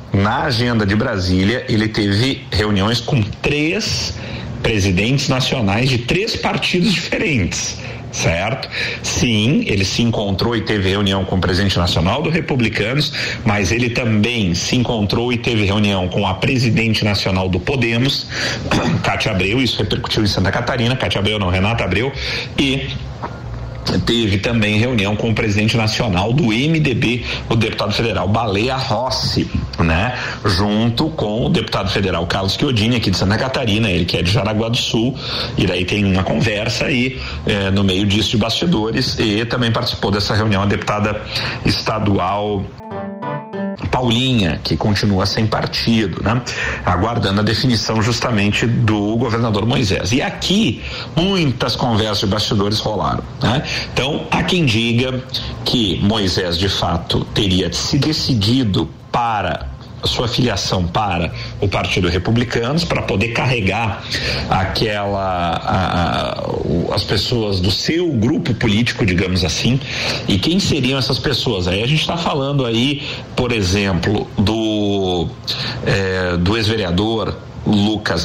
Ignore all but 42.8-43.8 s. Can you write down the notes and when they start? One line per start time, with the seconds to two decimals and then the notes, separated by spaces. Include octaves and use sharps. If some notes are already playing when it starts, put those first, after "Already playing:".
Already playing: A3
42.90 G2 G3
43.22 D3 A3 B3
43.53 G3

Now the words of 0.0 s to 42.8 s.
na agenda de Brasília, ele teve reuniões com três presidentes nacionais de três partidos diferentes certo? Sim, ele se encontrou e teve reunião com o presidente nacional do Republicanos, mas ele também se encontrou e teve reunião com a presidente nacional do Podemos, Cátia Abreu, isso repercutiu em Santa Catarina, Cátia Abreu não, Renata Abreu, e teve também reunião com o presidente nacional do MDB, o deputado federal Baleia Rossi, né? Junto com o deputado federal Carlos Chiodini, aqui de Santa Catarina, ele que é de Jaraguá do Sul, e daí tem uma conversa aí eh, no meio disso de bastidores, e também participou dessa reunião a deputada estadual